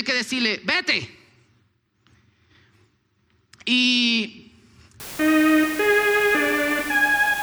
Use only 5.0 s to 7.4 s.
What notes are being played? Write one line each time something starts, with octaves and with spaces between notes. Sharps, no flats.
D#4
G#4
D4
G#5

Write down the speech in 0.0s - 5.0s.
que decirle, vete. Y,